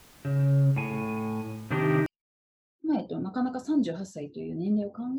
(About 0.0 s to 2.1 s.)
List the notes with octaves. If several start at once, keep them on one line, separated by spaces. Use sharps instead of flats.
C#3
A2 G#5
C3 D#3 D4 D#4 G4 A#4